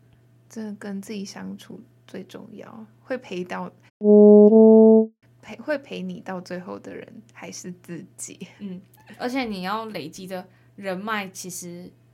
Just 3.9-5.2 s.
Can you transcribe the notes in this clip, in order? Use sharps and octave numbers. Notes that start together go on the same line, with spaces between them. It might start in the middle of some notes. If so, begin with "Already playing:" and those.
G#3
A3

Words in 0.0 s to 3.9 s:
这跟自己相处最重要。会陪到